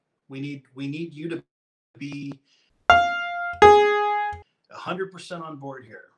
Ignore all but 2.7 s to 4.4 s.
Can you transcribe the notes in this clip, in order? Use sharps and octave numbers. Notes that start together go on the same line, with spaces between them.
F5
G#4